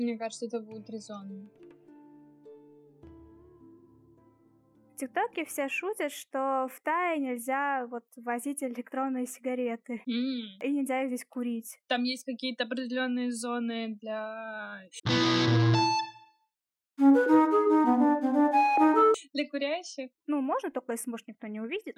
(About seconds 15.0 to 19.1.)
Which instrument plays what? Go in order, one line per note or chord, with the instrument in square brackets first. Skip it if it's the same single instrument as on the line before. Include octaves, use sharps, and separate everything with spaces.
[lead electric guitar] B1 B3 [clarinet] E4
[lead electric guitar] A#2
A5
[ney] C#4
B4
D#4
G#4
D#4
B3
D4
C4
D4
G#5
D#4
A4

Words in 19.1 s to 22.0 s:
для курящих? Ну, можно, только если, может, никто не увидит.